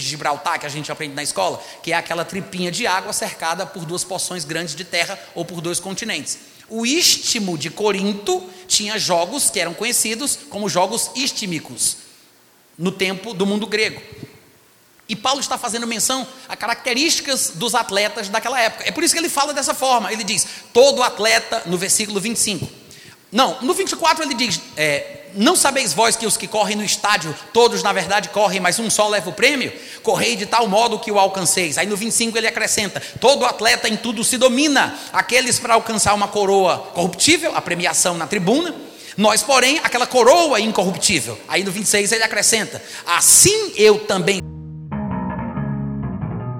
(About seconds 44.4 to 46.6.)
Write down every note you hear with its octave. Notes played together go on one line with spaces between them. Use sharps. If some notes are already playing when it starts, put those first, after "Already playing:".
Already playing: D#2 D#3
C#2 C#3
B1 B2
B1 B2
A#1 A#2
E2
C#2 C#3
B1 B2
F#2
G#1 G#2
A#1 A#2
B2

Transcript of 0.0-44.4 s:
de Gibraltar, que a gente aprende na escola, que é aquela tripinha de água cercada por duas porções grandes de terra ou por dois continentes. O istmo de Corinto tinha jogos que eram conhecidos como jogos istímicos, no tempo do mundo grego. E Paulo está fazendo menção a características dos atletas daquela época. É por isso que ele fala dessa forma. Ele diz: todo atleta, no versículo 25. Não, no 24 ele diz: é, não sabeis vós que os que correm no estádio, todos na verdade correm, mas um só leva o prêmio? Correi de tal modo que o alcanceis. Aí no 25 ele acrescenta: todo atleta em tudo se domina, aqueles para alcançar uma coroa corruptível, a premiação na tribuna nós, porém, aquela coroa incorruptível. Aí no 26 ele acrescenta: Assim eu também